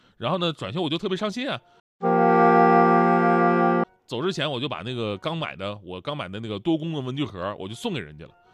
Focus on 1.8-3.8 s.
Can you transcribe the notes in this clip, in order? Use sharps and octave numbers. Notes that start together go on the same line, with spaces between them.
F3 A#3 G4